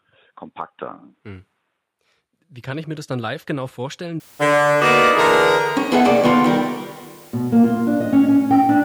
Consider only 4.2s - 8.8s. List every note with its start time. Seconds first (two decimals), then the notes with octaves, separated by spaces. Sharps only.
4.40 D3
4.81 A#3 B3 D#4 F#4 D5
5.16 D3 E3 E4 G#4 A#4
5.77 C#4
5.92 B3 G#4 A4 D#5 E5 F#5
6.05 B1 C3 A#3 D5
6.24 D#3 B3 F4 A4
6.44 D#3 G3 A#4
7.33 B2
7.52 A#3
7.64 F4
7.87 D4
8.00 D#5
8.13 C#4
8.28 C#4
8.51 G5
8.69 D4